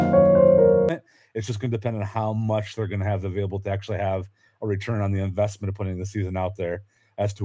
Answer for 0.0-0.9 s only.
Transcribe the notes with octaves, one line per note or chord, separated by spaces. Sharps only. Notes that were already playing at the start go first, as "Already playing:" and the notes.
Already playing: F#2 D#3 A#3 D#4 F5
C#5
C5
A#4